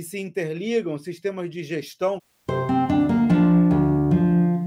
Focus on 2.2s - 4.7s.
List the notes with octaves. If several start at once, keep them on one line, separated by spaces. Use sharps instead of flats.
C3 C5
C4
D2 D4
A#3
F3 D4
D2
F3